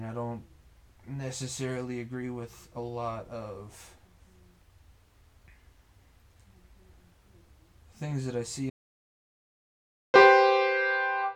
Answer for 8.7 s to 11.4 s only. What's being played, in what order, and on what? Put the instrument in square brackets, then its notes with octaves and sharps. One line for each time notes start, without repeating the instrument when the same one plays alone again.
[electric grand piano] G4 B4 C5